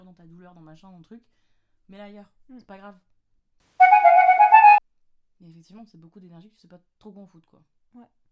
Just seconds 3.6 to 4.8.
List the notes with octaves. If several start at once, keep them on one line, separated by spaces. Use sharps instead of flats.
F#5
G#5
F5
F#5
F#5
G#5
A5
G#5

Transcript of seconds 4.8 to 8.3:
Mais effectivement, c'est beaucoup d'énergie que tu sais pas trop quoi en foutre, quoi.